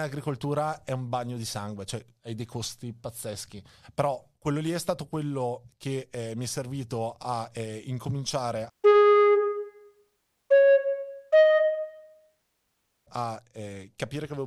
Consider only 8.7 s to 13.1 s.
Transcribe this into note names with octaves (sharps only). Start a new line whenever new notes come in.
G#4
C#5
D#5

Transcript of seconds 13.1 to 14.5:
a eh, capire che avevo